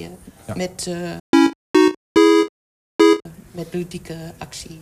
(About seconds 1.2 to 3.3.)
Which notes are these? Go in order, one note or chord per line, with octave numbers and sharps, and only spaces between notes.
C#4 E4
D#4 F#4
E4 G#4
E4 G#4